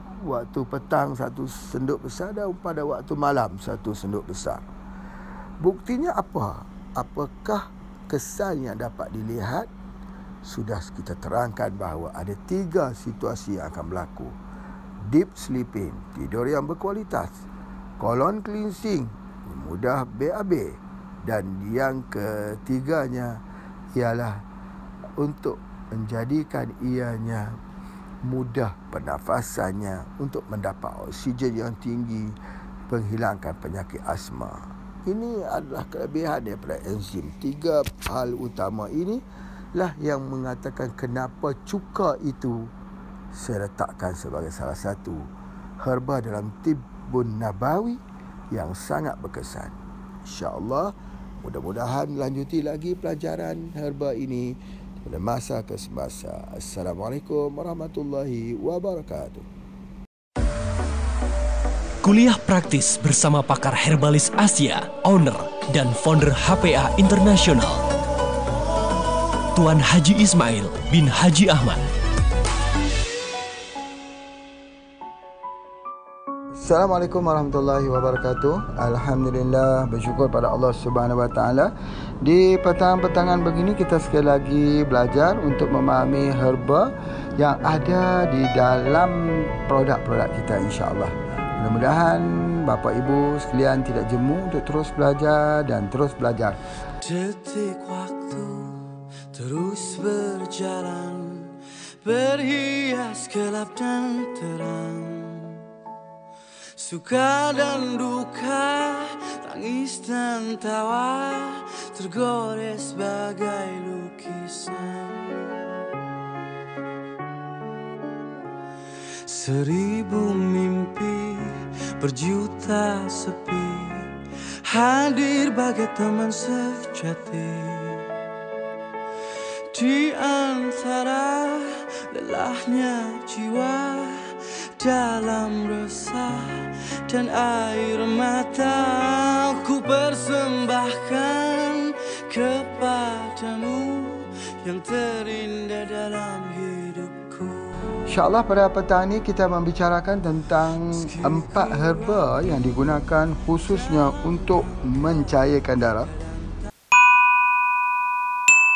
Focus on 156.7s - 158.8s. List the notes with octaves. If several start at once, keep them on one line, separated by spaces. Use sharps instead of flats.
B5 D6 F#6 D#7
E7